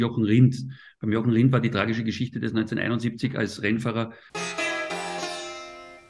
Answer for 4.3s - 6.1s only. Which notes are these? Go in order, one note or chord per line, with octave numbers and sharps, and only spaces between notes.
C3 F3 G#4
B2 E4 D#5
F2 F4 G4
C4 F4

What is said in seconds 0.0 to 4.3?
Jochen Rindt. Beim Jochen Rindt war die tragische Geschichte des 1971 als Rennfahrer